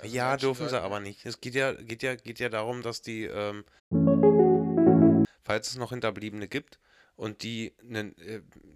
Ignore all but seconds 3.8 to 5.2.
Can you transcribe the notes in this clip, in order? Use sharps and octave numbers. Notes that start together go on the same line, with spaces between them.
F#2 E3 A3 C#4
C#5
G#4
F#4
E4
G#2 E3 A3 C#4 F#4
E4